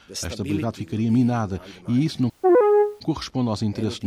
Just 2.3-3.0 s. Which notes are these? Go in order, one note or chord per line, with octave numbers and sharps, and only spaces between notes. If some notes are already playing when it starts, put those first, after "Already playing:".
F#4
F4
B4
G#4